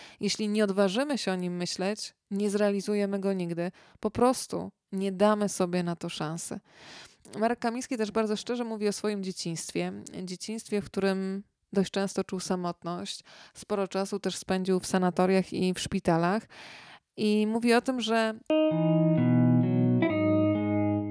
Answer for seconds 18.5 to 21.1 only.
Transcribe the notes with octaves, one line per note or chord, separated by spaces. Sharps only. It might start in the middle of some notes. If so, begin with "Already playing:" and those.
Already playing: D#4
E3
B2
F#3
E4
G#2 D#4
G#3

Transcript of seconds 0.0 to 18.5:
Jeśli nie odważymy się o nim myśleć, nie zrealizujemy go nigdy. Po prostu nie damy sobie na to szansy. Marek Kamiński też bardzo szczerze mówi o swoim dzieciństwie. Dzieciństwie, w którym dość często czuł samotność. Sporo czasu też spędził w sanatoriach i w szpitalach. I mówi o tym, że